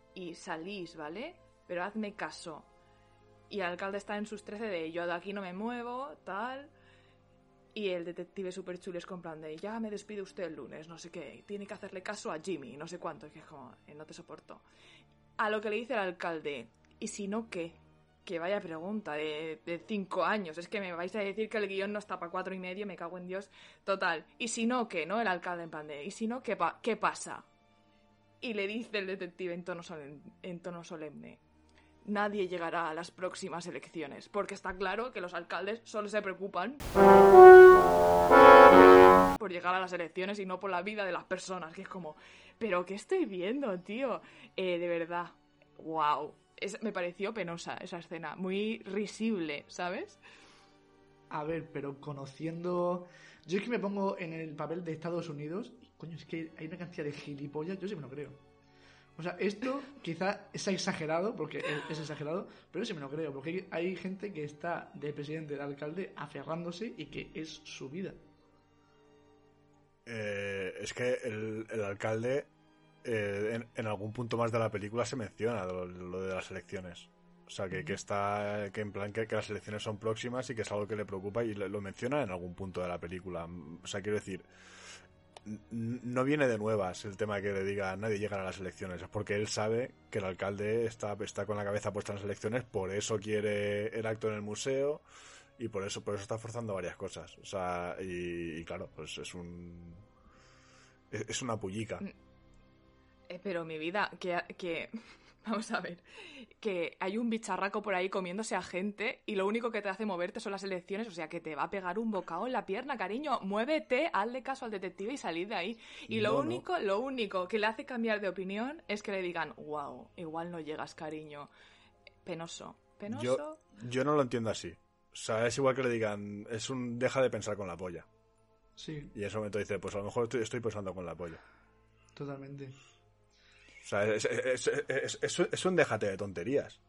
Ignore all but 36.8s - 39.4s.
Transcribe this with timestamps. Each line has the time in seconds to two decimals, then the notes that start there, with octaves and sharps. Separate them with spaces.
36.95 B2 F3 G3
37.32 F#4
37.72 F2
38.29 C4 C#4 F4 A4 B4
38.70 F#2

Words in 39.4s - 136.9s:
por llegar a las elecciones y no por la vida de las personas, que es como, pero ¿qué estoy viendo, tío? Eh, de verdad, wow. Es, me pareció penosa esa escena, muy risible, ¿sabes? A ver, pero conociendo. Yo es que me pongo en el papel de Estados Unidos. Coño, es que hay una cantidad de gilipollas, yo sí me lo creo. O sea, esto quizá es exagerado, porque es, es exagerado, pero sí me lo creo, porque hay, hay gente que está de presidente, de alcalde, aferrándose y que es su vida. Eh, es que el, el alcalde, eh, en, en algún punto más de la película se menciona lo, lo de las elecciones. O sea, que, que está, que en plan que, que las elecciones son próximas y que es algo que le preocupa y lo, lo menciona en algún punto de la película. O sea, quiero decir, no viene de nuevas el tema que le diga nadie llegará a las elecciones, es porque él sabe que el alcalde está, está con la cabeza puesta en las elecciones, por eso quiere el acto en el museo y por eso, por eso está forzando varias cosas. O sea, y, claro, pues es un. Es, una pullica. Eh, pero mi vida, que, que... Vamos a ver, que hay un bicharraco por ahí comiéndose a gente y lo único que te hace moverte son las elecciones, o sea que te va a pegar un bocado en la pierna, cariño. Muévete, hazle caso al detective y salid de ahí. Y lo no. único, lo único que le hace cambiar de opinión es que le digan, wow, igual no llegas, cariño. Penoso, penoso. Yo, yo no lo entiendo así. O sea, es igual que le digan, es un deja de pensar con la polla. Sí, Y en ese momento dice, pues a lo mejor estoy, estoy pensando con la polla. totalmente. O sea, es, es, es, es- es un déjate de tonterías.